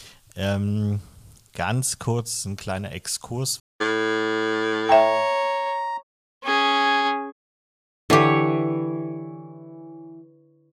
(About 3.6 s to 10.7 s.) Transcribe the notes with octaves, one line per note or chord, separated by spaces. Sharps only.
A2
C#5 E5 G5 A#5
C#4 G#4
D3 E3 G4 C#5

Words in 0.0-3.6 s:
Ähm, ganz kurz ein kleiner Exkurs,